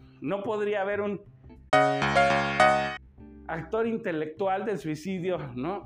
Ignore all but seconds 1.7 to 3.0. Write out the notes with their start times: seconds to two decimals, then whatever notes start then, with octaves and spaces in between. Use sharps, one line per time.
1.73 C#3 D#5 F#5
2.02 C#2
2.16 C#5 F5
2.30 C#2
2.60 C#2 D#5 F#5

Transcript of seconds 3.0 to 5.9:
actor intelectual del suicidio, ¿no?